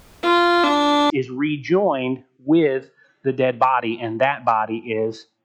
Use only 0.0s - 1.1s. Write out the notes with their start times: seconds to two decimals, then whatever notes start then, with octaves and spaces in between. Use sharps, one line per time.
0.23 F4
0.63 D4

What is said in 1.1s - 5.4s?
is rejoined with the dead body and that body is